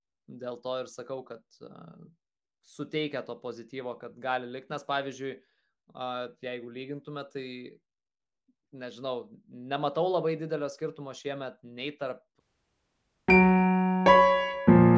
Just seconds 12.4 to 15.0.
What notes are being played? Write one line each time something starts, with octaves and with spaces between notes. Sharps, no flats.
F#3 D7
C#5 B5
A#2 F3